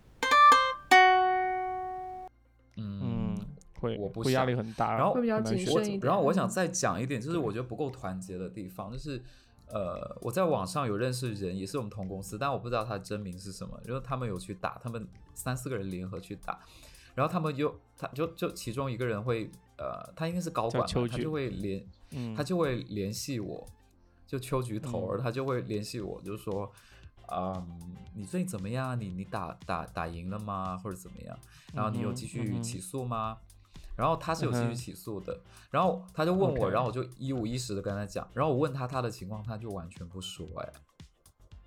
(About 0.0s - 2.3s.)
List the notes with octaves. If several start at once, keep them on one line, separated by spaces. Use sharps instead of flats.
C5
D5
C5
F#4